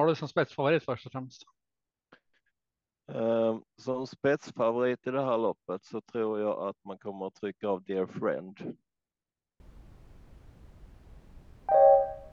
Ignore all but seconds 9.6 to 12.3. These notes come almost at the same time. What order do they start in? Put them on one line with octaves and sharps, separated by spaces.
G5 D#5 C#5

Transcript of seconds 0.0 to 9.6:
du som spetsfavorit först och främst? Ehm, som spetsfavorit i det här loppet så tror jag att man kommer att trycka av Dear Friend.